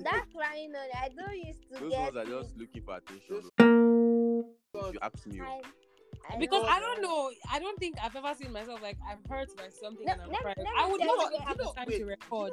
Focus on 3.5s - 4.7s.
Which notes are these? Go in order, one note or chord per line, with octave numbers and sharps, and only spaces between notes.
A#3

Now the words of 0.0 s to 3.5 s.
that crying on I don't used to Those get ones are just looking for attention. Those If